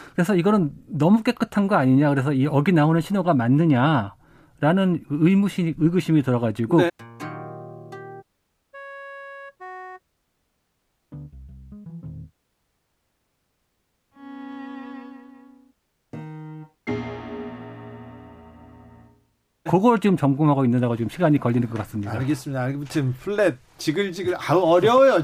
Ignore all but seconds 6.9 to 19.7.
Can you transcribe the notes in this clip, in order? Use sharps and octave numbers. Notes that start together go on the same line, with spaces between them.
A#2
A#2 D#3 F#3 F4 G4 C#5
G4
C#5
F#4
D2 D3 B3 D4
C2
C2
G#3
E3 F3
E1 A#2 D#3 C4
B3 C#4
D#3
A#1 E2 G#4 C7